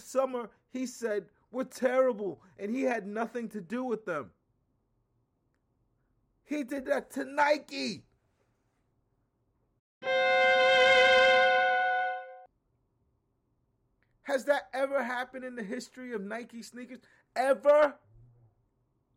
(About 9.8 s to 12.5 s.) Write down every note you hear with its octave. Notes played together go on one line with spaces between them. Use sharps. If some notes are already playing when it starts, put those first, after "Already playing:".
C5 F#5